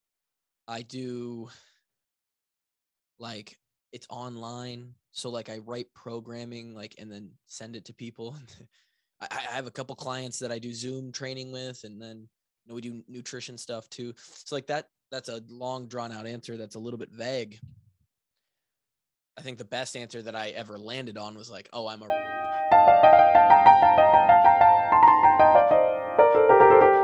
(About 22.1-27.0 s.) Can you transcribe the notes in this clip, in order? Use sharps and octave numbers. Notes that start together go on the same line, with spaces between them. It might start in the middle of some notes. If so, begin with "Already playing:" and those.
Already playing: D#5 G5
F5 A5
D5 F5
D#5 G5
F5
D#5 G5
F5 A5
G5 A#5
G5 A#5
F5 A5
D#5 G5
G5 A#5
F5 A5
G5 A#5
F5 A5
A5 C6
A#5
A5 C6
G5 A#5
D#5 G5
D5 F5
C5 D#5
A#4 D5
A4 C5
G4 A#4
G4 A#4
A4 C5
G4 A#4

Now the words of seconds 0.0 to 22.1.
I do like it's online so like i write programming like and then send it to people. I, I, have a couple clients that i do zoom training with and then you know we do nutrition stuff too. So like that that's a long drawn out answer that's a little bit vague. I think the best answer that i ever landed on was like oh i'm a